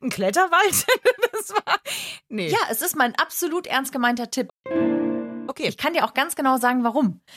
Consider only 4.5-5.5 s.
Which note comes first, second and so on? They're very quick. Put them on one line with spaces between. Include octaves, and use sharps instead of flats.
C5 E4 D4 A#3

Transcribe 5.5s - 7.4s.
Okay. Ich kann dir auch ganz genau sagen, warum.